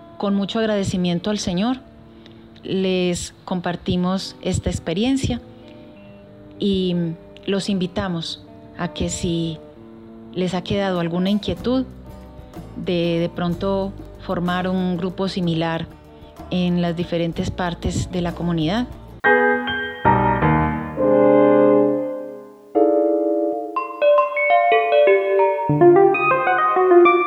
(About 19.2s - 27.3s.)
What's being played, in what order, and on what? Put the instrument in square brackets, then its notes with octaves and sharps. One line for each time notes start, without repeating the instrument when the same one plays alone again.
[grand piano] B3 G#4 G6 A#6
G7
B1 G3 A#5
D#2
[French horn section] C3 G#3 D4 G#4 C5
[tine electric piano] D#4 E4 G#4 A4 D5 F5
[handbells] C6
D5
C6
C#7
F5
A4
D5
G4
A#5
[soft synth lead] D3
F4
G4
D#6
C5
F#5
D#5
F#4
F4
D6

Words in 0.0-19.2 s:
con mucho agradecimiento al Señor les compartimos esta experiencia y los invitamos a que si les ha quedado alguna inquietud de de pronto formar un grupo similar en las diferentes partes de la comunidad,